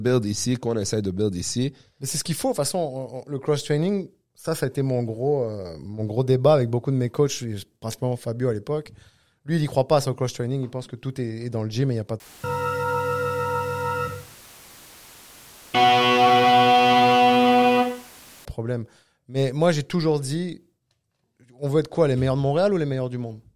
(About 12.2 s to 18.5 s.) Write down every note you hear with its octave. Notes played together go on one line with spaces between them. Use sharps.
G2 C#3 B4 A#5 E6 F6
B3 F#4